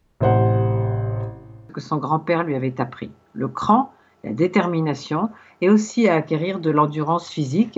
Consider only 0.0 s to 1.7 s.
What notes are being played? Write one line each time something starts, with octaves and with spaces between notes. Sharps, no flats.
A1 C3 C5 F#5